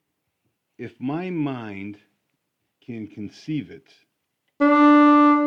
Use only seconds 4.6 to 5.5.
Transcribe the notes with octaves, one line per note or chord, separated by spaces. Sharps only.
D4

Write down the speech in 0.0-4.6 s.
"If my mind can conceive it,